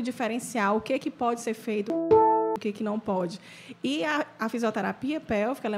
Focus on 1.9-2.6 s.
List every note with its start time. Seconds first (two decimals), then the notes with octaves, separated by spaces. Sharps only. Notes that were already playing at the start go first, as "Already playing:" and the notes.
Already playing: E4
2.11 A4